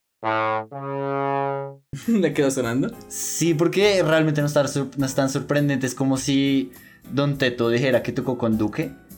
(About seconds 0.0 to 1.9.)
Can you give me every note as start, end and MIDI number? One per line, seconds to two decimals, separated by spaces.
0.24 0.58 45
0.73 1.73 49